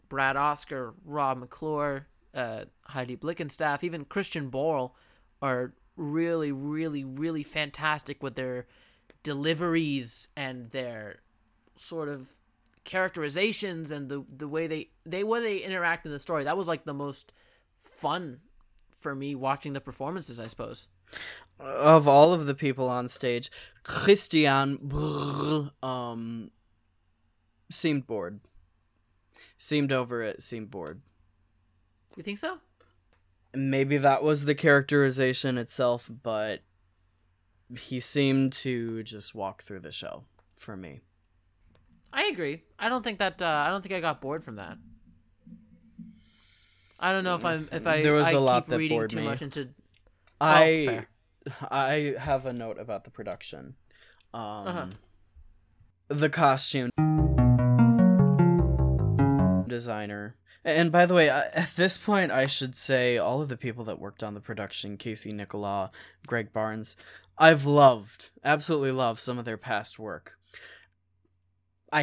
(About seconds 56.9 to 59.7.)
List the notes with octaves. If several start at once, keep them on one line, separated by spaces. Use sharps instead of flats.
D#3
C2
B2
B2
A#3
F#3
C#3
F3
C2
C2
G#1
C#3
F#2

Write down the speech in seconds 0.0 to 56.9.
Brad Oscar, Rob McClure, uh, Heidi Blickenstaff, even Christian Borle are really really really fantastic with their deliveries and their sort of characterizations and the the way they they way they interact in the story. That was like the most fun for me watching the performances i suppose. Of all of the people on stage christian Brrr, um seemed bored. Seemed over it seemed bored. You think so? Maybe that was the characterization itself, but he seemed to just walk through the show for me. I agree. I don't think that. Uh, I don't think I got bored from that. I don't know if I'm if I There was I a lot keep that reading bored too me. much into. I fair. I have a note about the production. Um, Uh-huh. The costume